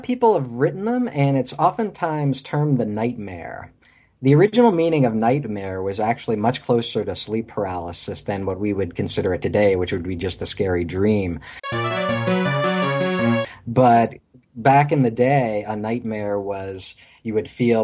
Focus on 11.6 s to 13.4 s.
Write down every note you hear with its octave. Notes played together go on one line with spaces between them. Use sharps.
C#5
A#2 D5
E5
F#3
D5
A#2 C#5
F#3 B4
C#3 D5
F#3
C#3 C#5
F#3
A#2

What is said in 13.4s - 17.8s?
But back in the day, a nightmare was you would feel